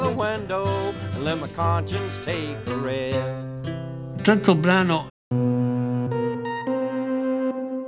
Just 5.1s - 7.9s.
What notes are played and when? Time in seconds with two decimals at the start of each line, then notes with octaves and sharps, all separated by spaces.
5.31 B2
6.11 A#4
6.45 A#5
6.67 C4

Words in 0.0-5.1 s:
the window and let my conscience take the rest. Tanto brano,